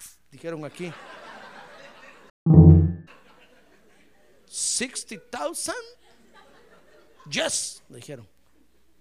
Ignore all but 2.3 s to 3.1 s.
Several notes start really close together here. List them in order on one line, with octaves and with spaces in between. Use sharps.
E3 D#3 F2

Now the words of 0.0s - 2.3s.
Dijeron aquí.